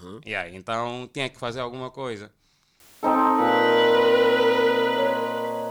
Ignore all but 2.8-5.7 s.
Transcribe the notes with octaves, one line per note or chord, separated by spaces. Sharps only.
C4 D#4 A4
A#2 A#4 B4
C5 C#5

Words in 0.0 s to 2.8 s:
Uhum. Yeah, então tinha que fazer alguma coisa.